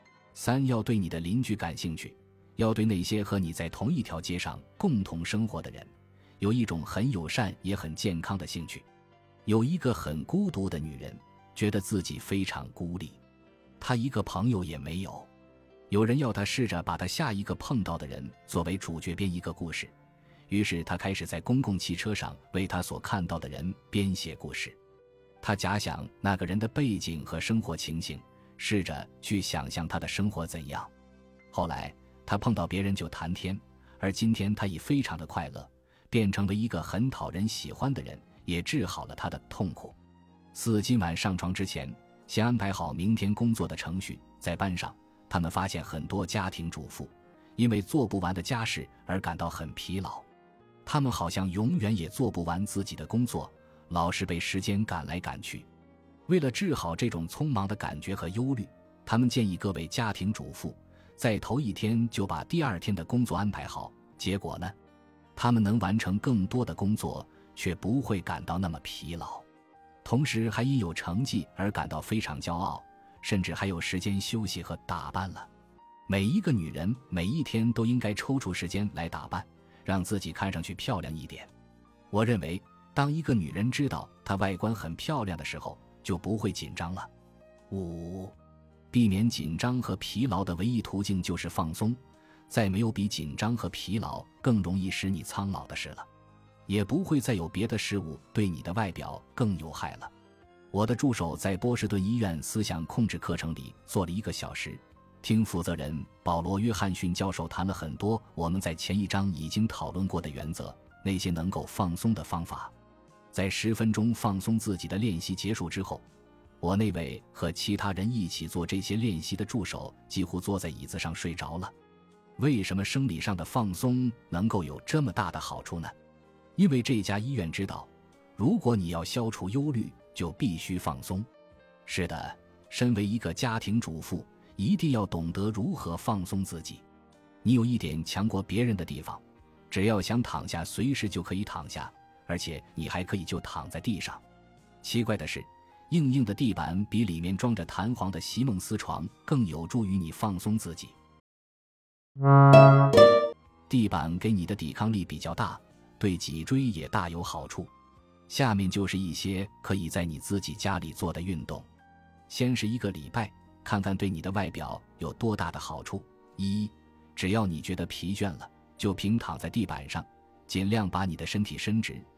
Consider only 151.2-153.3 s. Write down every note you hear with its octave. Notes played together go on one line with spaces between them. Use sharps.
C#3
E5
A#4 D5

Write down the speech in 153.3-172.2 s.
地板给你的抵抗力比较大，对脊椎也大有好处。下面就是一些可以在你自己家里做的运动。先是一个礼拜，看看对你的外表有多大的好处。一，只要你觉得疲倦了，就平躺在地板上，尽量把你的身体伸直。